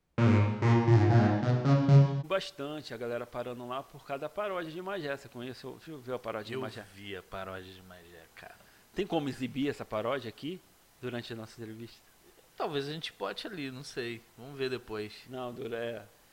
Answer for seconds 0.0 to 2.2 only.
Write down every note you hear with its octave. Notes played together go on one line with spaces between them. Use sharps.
A#2
G#2
A#2
A#2
G#2
A#2
G#2
B2
C#3
C#3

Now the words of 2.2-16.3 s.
bastante a galera parando lá por causa da paródia de Magé. Você conhece? Deixa eu ver a paródia de Eu Magé. vi a paródia de Magé, cara. Tem como exibir essa paródia aqui durante a nossa entrevista? Talvez a gente bote ali, não sei. Vamos ver depois. Não, Dura, é.